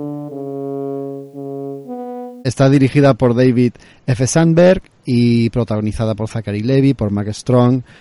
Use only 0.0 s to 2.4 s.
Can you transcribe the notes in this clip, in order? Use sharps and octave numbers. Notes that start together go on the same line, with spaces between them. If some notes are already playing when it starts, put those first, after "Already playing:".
Already playing: D3
C#3
C#3
B3